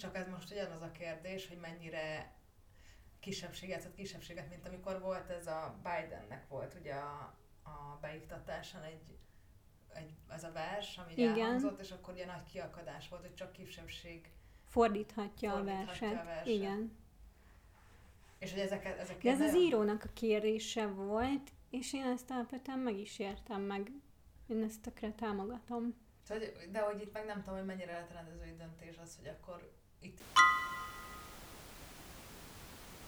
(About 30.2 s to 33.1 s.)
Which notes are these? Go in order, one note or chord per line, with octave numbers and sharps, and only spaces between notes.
C6 D#6 F6 B6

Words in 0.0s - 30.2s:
Csak ez most ugyanaz a kérdés, hogy mennyire kisebbséget, tehát kisebbséget, mint amikor volt ez a Bidennek volt ugye a, a beiktatáson egy, egy, ez a vers, ami Igen. elhangzott, és akkor ilyen nagy kiakadás volt, hogy csak kisebbség fordíthatja, fordíthatja a verset. A verset. Igen. És hogy ezeket, ezeket De ez nagyon... az írónak a kérése volt, és én ezt alapvetően meg is értem, meg én ezt tökre támogatom. De hogy itt meg nem tudom, hogy mennyire lehet rendezői döntés az, hogy akkor itt